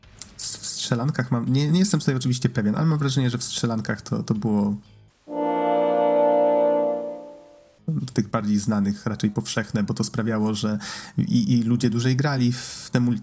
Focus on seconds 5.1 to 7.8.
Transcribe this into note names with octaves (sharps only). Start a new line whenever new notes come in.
F2 E3 F3 A#3 D4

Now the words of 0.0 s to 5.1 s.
w strzelankach mam, nie, nie jestem tutaj oczywiście pewien, ale mam wrażenie, że w strzelankach to, to było